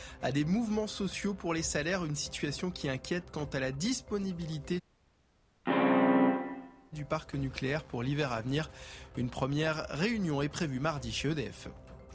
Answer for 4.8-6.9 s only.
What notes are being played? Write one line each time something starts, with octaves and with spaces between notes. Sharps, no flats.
F2 C#3 G3 C4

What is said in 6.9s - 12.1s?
du parc nucléaire pour l'hiver à venir. Une première réunion est prévue mardi chez EDF.